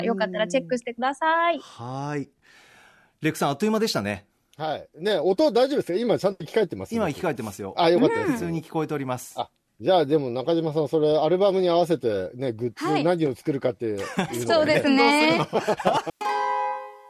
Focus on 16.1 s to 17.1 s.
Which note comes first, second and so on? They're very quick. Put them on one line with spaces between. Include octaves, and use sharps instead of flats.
G#4 C5 B5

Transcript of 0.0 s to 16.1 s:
よかったらチェックしてください。はい。レクさん、あっという間でしたね。はい。ね音大丈夫ですか？今ちゃんと聞かれてます？今聞かれてますよ。あ、よかったです。普通に聞こえております。あ、じゃあでも中島さん、それアルバムに合わせてね、グッはいズ何を作るかっていうのをね、 そうですね。